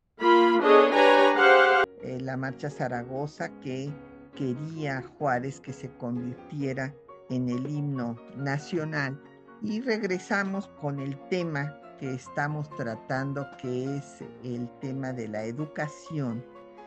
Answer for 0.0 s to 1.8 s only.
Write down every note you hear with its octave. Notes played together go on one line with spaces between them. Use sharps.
A#3 F4 B5
B3 D4 G#4 A4 C#5 D#5
D4 G4 B4 C#5 G#5 A#5
G4 G#4 C5 F5 F#5